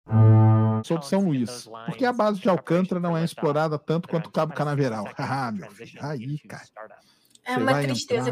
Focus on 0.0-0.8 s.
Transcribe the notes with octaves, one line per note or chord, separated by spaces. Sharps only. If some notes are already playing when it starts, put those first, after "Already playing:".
A2